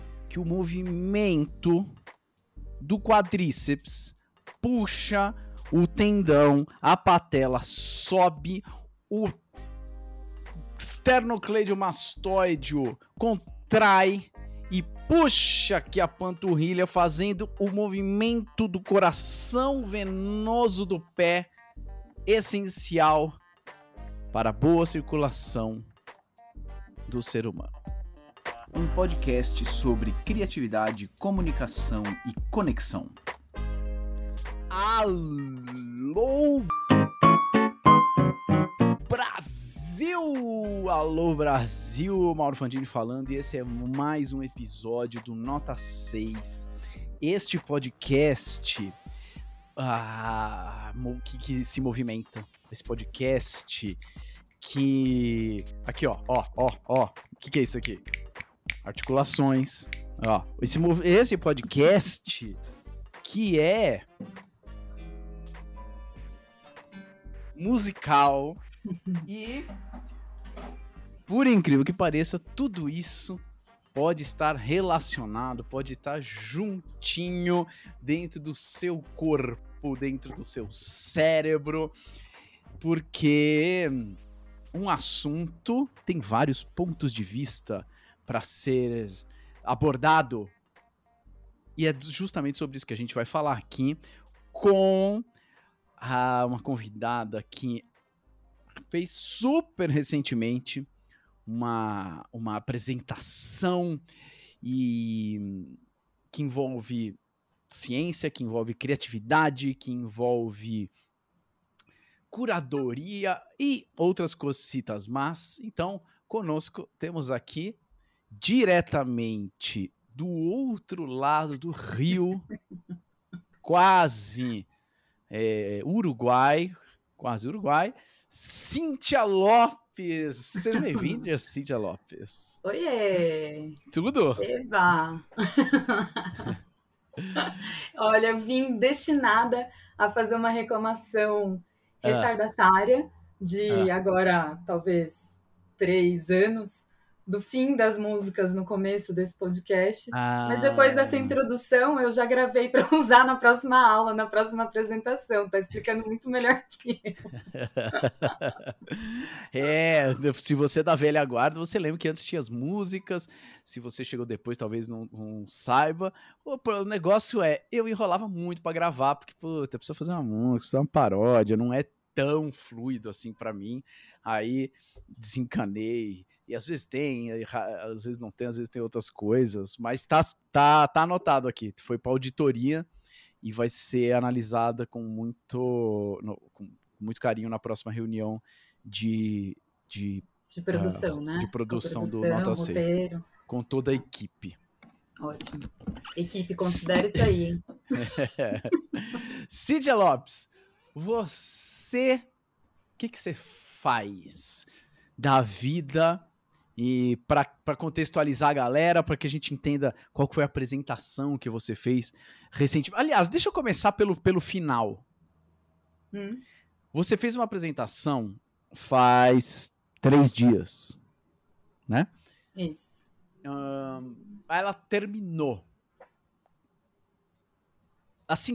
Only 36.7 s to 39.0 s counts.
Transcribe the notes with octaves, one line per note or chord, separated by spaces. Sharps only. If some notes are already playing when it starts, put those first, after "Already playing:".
Already playing: D6
G#2 D#3 G3 C4 D#4
E3 A3 C#4 F4 C#6
A3 C#4 F#4 A4
D#3 G#3 B3 C6
E2 C#3 F#3
G2 D#3 F#3
A#2 F3 A#3 C#4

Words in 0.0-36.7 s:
que o movimento do quadríceps puxa o tendão, a patela sobe, o esternocleidomastoideo contrai e puxa aqui a panturrilha, fazendo o movimento do coração venoso do pé, essencial para boa circulação do ser humano. Um podcast sobre criatividade, comunicação e conexão. Alô